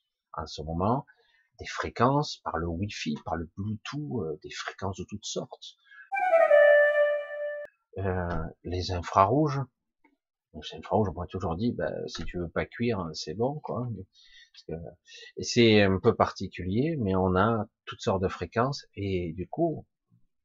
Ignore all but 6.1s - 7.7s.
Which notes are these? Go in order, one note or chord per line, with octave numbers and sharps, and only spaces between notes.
G5
F#5
E5
D#5
D5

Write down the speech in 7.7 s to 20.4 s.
euh, les infrarouges, une fois où je toujours dit, bah, si tu veux pas cuire, c'est bon, quoi. Et c'est un peu particulier, mais on a toutes sortes de fréquences, et du coup,